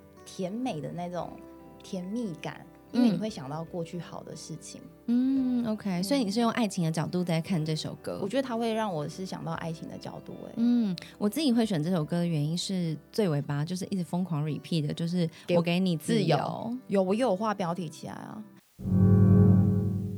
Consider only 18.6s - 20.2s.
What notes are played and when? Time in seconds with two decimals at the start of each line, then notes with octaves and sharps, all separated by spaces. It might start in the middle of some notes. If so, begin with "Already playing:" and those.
18.82 F#1 G#2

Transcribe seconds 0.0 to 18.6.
甜美的那种甜蜜感。因为你会想到过去好的事情，嗯，OK，所以你是用爱情的角度在看这首歌，我觉得它会让我是想到爱情的角度，哎，嗯，我自己会选这首歌的原因是最尾巴就是一直疯狂 repeat 的，就是我给你自由，有我有画标题起来啊，